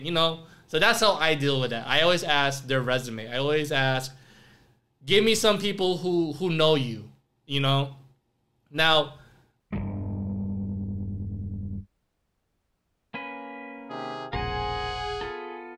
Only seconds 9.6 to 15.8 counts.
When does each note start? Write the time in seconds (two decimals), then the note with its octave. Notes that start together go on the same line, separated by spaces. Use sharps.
9.72 E1 E2 G2 G3
13.14 A#3 C#4 B4
13.89 C3 D#3 G#4
14.33 E1 A#1 C#3 G#4 A#4 C5 F#5 G#5
15.21 B3 F4 A4